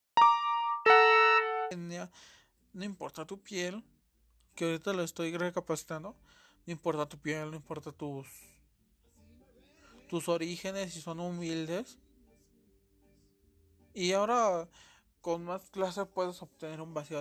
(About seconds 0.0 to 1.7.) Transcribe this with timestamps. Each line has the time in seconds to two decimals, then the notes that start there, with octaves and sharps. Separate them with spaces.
0.17 A#5 D6
0.86 A4 F#5 A#5 E6